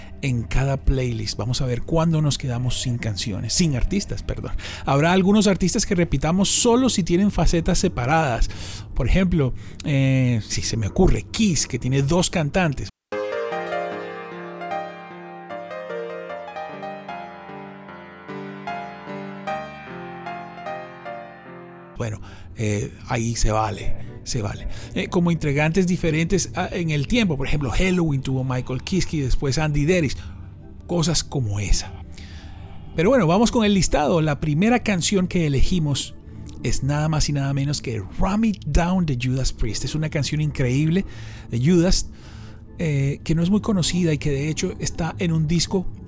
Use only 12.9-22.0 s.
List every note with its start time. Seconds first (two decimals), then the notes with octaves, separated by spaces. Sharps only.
13.12 G#2 G#4 C5
13.32 A#4 D5
13.51 F3 D#5 G5
13.67 D#5
13.72 D5 F5
13.92 G#2
14.31 F3
14.61 F5
14.71 G#2 D#5 G5
15.10 F3
15.50 G#2 D5 F5
15.70 C5 D#5
15.90 F3 A#4 D5
16.10 C5 D#5
16.29 F2 D5 F5
16.48 G#5
16.56 D#5 G5
16.69 D3 G3
16.82 D#5 G5
17.08 F2 F5 G#5
17.48 D3 G3
17.88 F2
18.28 D3 G3
18.67 F2 F5 G#5
19.07 D3 G3
19.47 D2 D#5 G5
19.87 C3 F3
20.26 D2 F5 G#5
20.57 F5
20.66 C3 F3 D#5 G5
21.05 D2 D5 F5
21.46 C3 F3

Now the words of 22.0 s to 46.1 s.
Bueno, eh, ahí se vale, se vale. Eh, como integrantes diferentes ah, en el tiempo. Por ejemplo, Halloween tuvo Michael Kiske y después Andy Deris. Cosas como esa. Pero bueno, vamos con el listado. La primera canción que elegimos es nada más y nada menos que Ram It Down de Judas Priest. Es una canción increíble de Judas eh, que no es muy conocida y que de hecho está en un disco